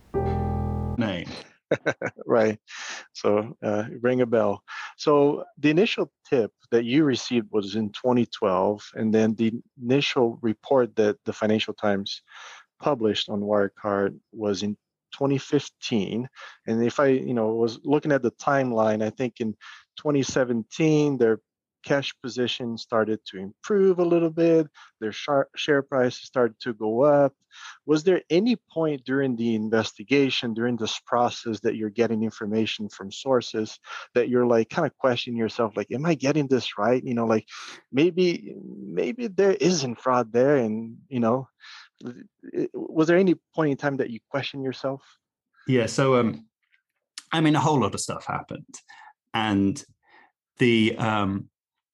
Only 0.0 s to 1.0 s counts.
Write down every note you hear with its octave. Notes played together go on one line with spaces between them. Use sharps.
E1 G4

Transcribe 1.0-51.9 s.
name. right. So uh, ring a bell. So the initial tip that you received was in 2012, and then the initial report that the Financial Times published on Wirecard was in 2015. And if I, you know, was looking at the timeline, I think in 2017 their cash position started to improve a little bit. Their share price started to go up. Was there any point during the investigation, during this process, that you're getting information from sources that you're like kind of questioning yourself, like, am I getting this right? You know, like maybe maybe there isn't fraud there, and you know, was there any point in time that you question yourself? Yeah. So, um, I mean, a whole lot of stuff happened, and the um,